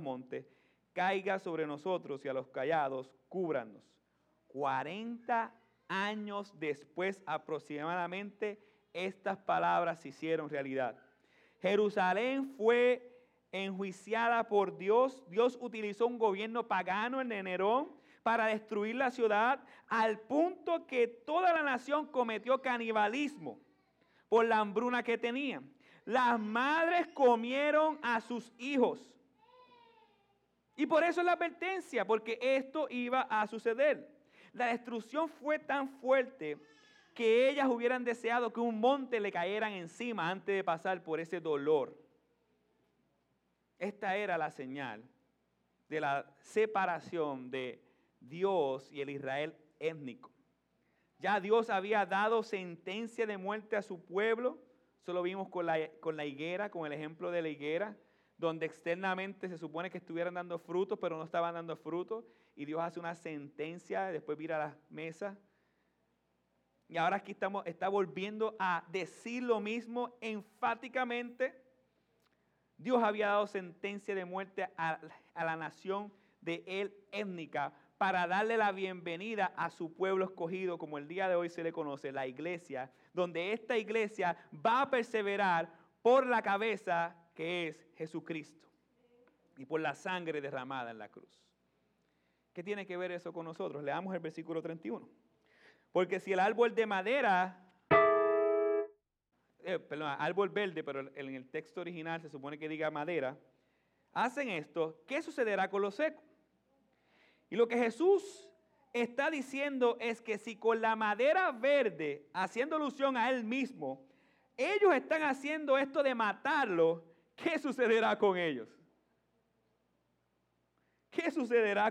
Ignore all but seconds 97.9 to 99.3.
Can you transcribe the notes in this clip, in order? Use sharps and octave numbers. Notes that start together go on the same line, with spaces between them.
E4 G#4 A4 E5 D6